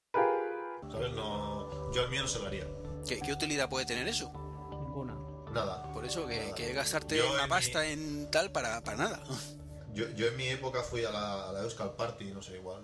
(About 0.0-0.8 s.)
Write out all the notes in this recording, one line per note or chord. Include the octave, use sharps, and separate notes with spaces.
F4 G4 G#4 A#4 B4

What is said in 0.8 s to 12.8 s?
¿Sabes? No, yo al mío no se lo haría. ¿Qué, qué utilidad puede tener eso? Ninguna. Nada. Por eso que, Nada. que gastarte Yo una en pasta en tal para, para nada. Yo, yo en mi época fui a la, a la Euskal Party, no sé, igual,